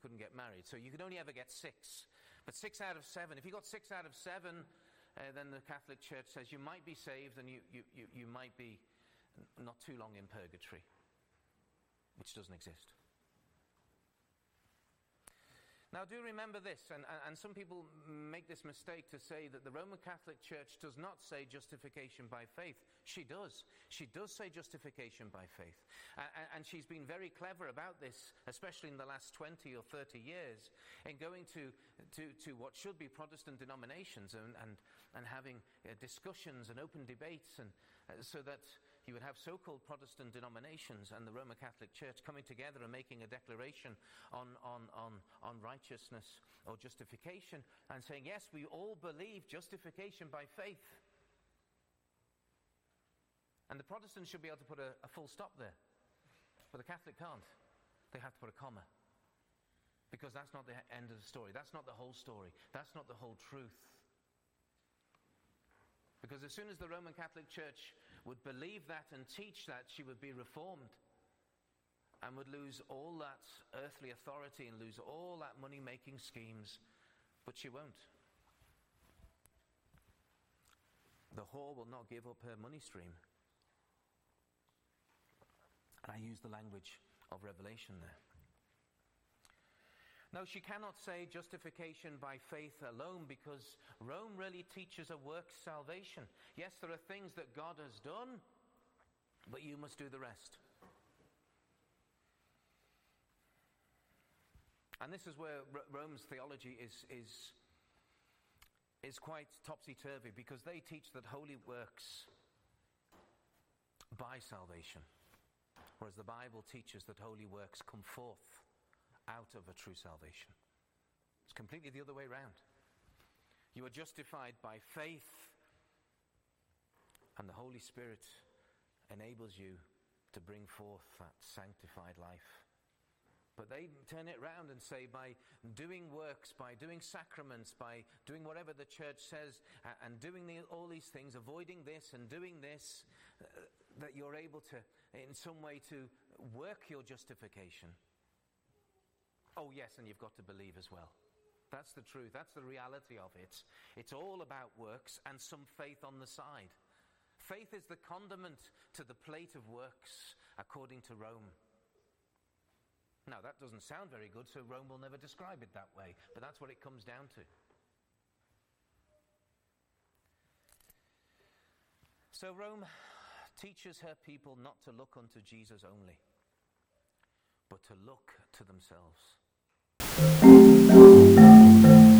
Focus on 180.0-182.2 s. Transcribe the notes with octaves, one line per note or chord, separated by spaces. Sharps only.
D#3
F#3 A3 C4 G4
D#3
F#3 A3 C4 G4
G2
D#3 A3
G2
D#3 A3